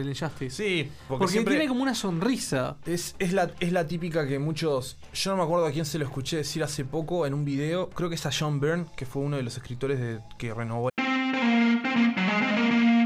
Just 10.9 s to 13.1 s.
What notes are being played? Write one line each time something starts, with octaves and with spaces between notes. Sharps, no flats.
C4
C4
A#3
C4
A#3
F#3
G#3
C4
G#3
A#3
A#3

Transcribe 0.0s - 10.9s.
del Injustice. Sí, porque, Porque siempre tiene como una sonrisa. es, es la, es la típica que muchos. Yo no me acuerdo a quién se lo escuché decir hace poco en un video. Creo que es a John Byrne, que fue uno de los escritores de, que renovó